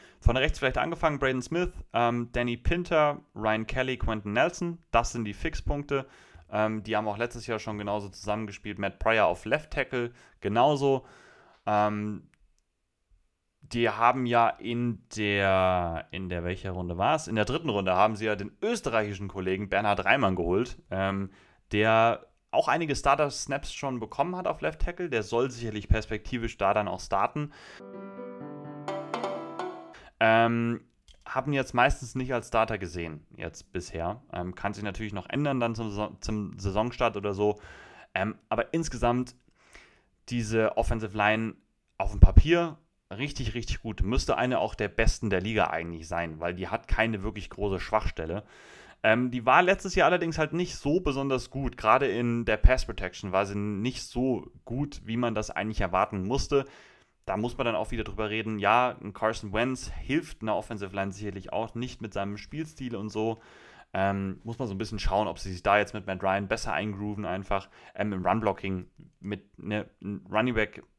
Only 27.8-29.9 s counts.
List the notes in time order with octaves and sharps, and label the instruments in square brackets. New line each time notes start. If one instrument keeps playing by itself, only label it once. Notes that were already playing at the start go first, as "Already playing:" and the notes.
Already playing: [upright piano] G3 B3
G3
B3
D3
D3
[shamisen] G3 [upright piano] E4
[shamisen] A#3 [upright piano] B3
[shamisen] G3
[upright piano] E4
[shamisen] F#3 [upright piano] E4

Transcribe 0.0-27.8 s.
von rechts vielleicht angefangen, Braden Smith, ähm, Danny Pinter, Ryan Kelly, Quentin Nelson, das sind die Fixpunkte. Ähm, die haben auch letztes Jahr schon genauso zusammengespielt. Matt Pryor auf Left Tackle, genauso. Ähm, die haben ja in der, in der, welcher Runde war es? In der dritten Runde haben sie ja den österreichischen Kollegen Bernhard Reimann geholt, ähm, der auch einige Starter-Snaps schon bekommen hat auf Left Tackle. Der soll sicherlich perspektivisch da dann auch starten.